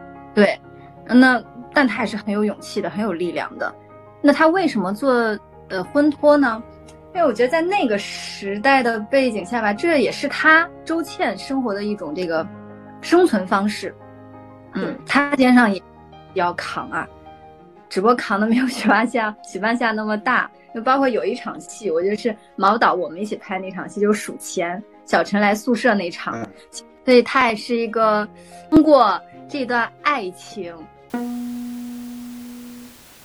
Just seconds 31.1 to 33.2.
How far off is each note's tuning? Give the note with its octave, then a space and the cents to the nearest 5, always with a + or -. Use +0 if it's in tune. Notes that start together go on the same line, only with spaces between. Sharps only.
B3 -30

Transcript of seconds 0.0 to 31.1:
对。那但他也是很有勇气的，很有力量的。那他为什么做呃婚托呢？因为我觉得在那个时代的背景下吧，这也是他周倩生活的一种这个生存方式。嗯，他肩上也要扛啊，只不过扛的没有 许半夏许半夏那么大。就包括有一场戏，我觉得是毛导我们一起拍那场戏，就是数钱，小陈来宿舍那场。所以他也是一个通过这段爱情，